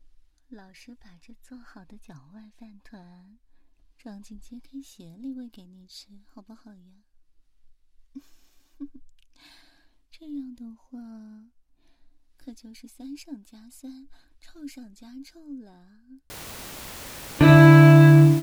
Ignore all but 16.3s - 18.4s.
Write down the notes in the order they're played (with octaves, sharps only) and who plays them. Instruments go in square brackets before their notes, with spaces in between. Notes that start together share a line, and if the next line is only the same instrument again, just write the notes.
[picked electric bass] D3 [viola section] E4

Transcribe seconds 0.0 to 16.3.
老师把这做好的脚外饭团装进揭开鞋里喂给你吃，好不好呀？这样的话，可就是三上加三，臭上加臭了。